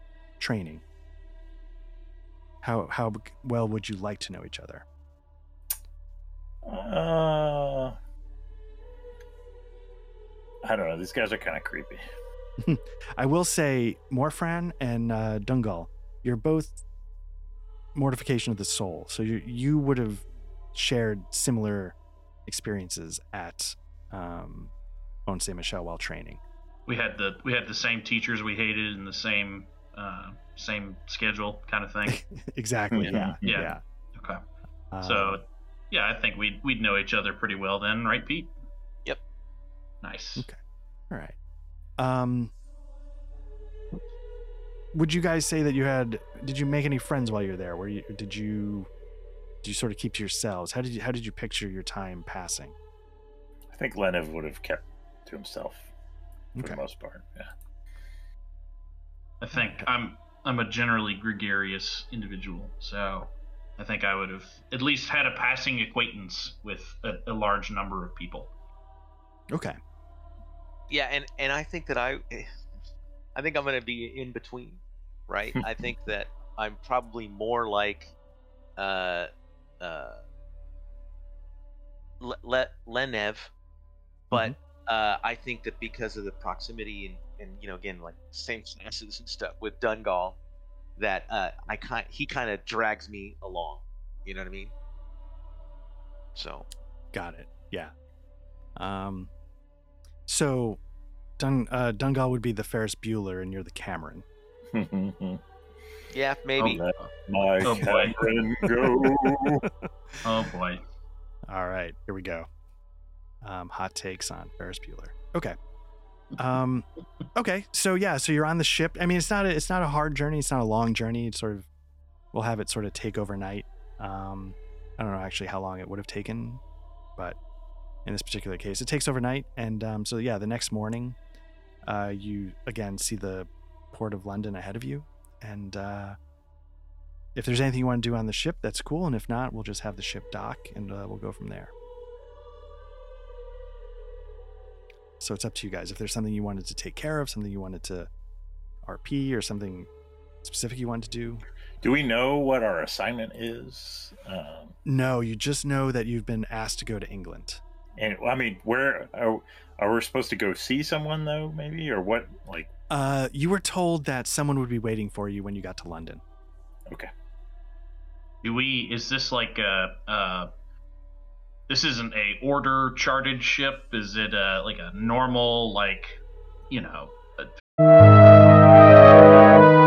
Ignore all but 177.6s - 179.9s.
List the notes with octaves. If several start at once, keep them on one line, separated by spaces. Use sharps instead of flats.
D#3 E5
G#2
E5
G#2 D#5
D#3
G5
D#3 E5
D#5
G#2 C#5
G#2 B4
D#3 C#5
D#3 B4